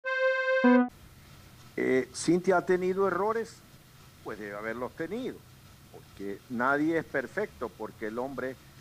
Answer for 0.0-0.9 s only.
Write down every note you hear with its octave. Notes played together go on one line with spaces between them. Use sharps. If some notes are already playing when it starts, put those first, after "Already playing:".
C5
B3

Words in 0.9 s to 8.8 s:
Eh, Cintia ha tenido errores, pues debe haberlos tenido, porque nadie es perfecto, porque el hombre